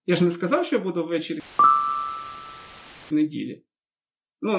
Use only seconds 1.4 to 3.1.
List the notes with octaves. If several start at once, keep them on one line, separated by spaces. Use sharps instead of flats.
D6 E6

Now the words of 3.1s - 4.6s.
неділі. Ну,